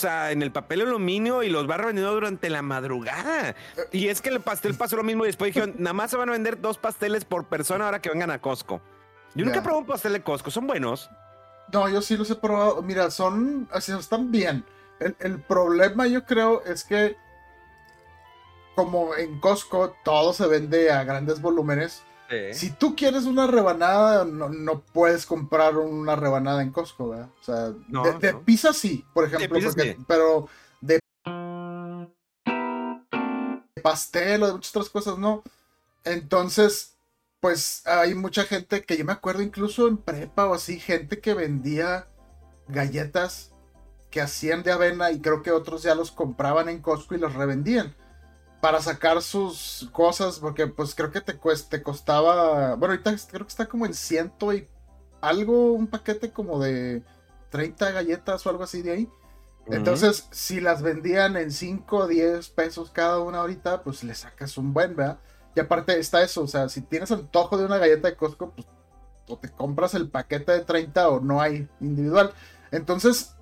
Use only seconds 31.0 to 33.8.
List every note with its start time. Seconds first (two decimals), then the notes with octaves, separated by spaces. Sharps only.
31.27 F3
32.47 B3 E4 G4 A#4 B4 E5
33.13 A3 A#3 C4 D4 F#4 A#4